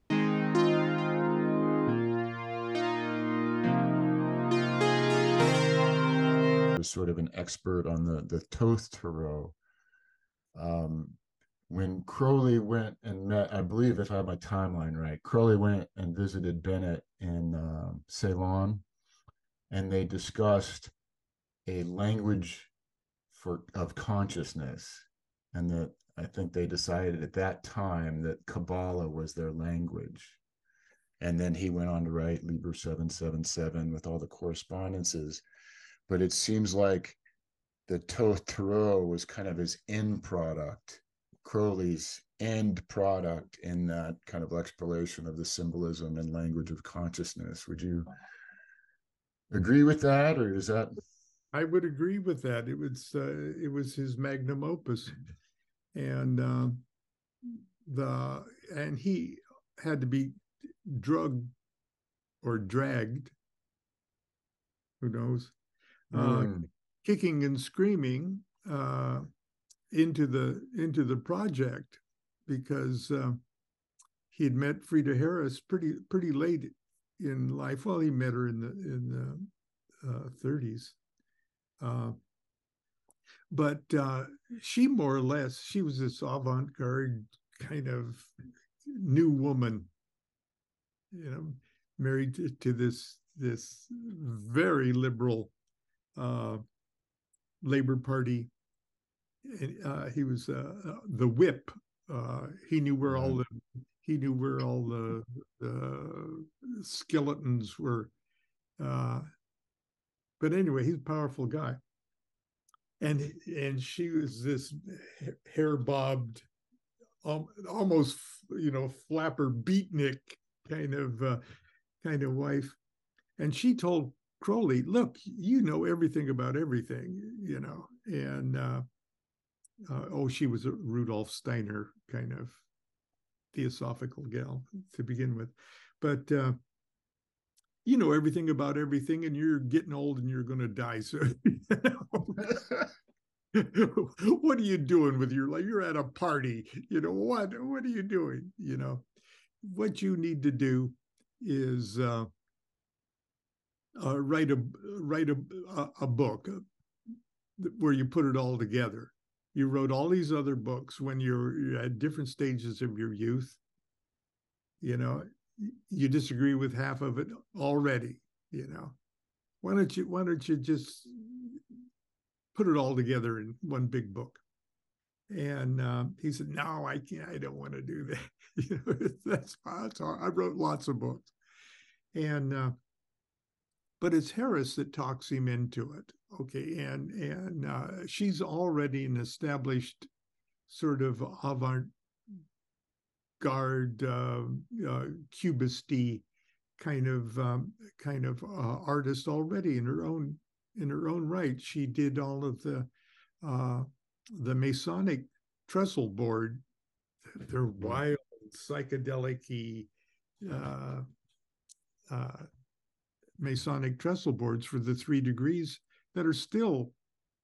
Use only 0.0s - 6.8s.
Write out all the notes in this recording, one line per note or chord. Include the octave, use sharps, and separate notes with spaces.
D#3 G#3 C4 D#4
F4
F4
A#2 A#3
D#4
C3 F3 A#3
F4
G#4
F4
C3 D#3 C4 A#4
C5
A#4